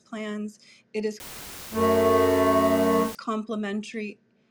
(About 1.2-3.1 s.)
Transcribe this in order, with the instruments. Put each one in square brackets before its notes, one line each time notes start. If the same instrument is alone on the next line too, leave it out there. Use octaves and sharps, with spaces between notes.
[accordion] F#2 A3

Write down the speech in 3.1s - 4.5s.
complementary